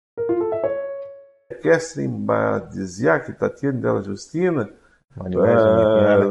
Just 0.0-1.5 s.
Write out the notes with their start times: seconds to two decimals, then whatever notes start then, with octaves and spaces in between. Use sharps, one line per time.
0.17 A#4
0.29 F4
0.41 A4
0.52 E5
0.64 C#5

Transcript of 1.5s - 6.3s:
Kestrin Badziak, Tatiane Della Justina, Ah, cunhada.